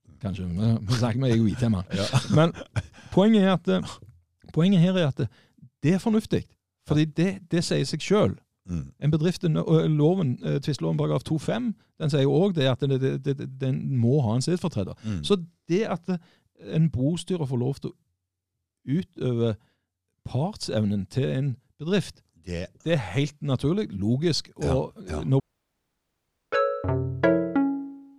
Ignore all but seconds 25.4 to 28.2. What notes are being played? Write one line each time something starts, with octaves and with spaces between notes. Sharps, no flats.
A4 B4 C#5 E6
F#2 C3
F3 E4 A4 A#4 C#5 E5
C#4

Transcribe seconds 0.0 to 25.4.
Kanskje. Vi vi snakker med og Ja. Men poenget at eh, poenget her er at det, er fornuftig. Fordi det, det sier seg sjøl. Mm. En bedrift, og loven, eh, paragraf 2-5 den sier jo òg det at det, den må ha en stedfortreder. Mm. Så det at eh, en bostyrer får lov til å utøve partsevnen til en bedrift, Det, det er helt naturlig, logisk og Ja, ja, eh, no